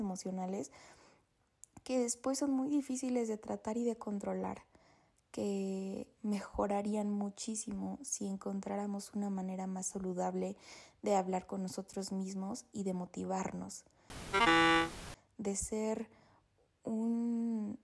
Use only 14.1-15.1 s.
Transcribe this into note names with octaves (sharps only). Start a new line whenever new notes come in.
G3
A#3
E3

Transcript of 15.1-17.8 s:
de ser un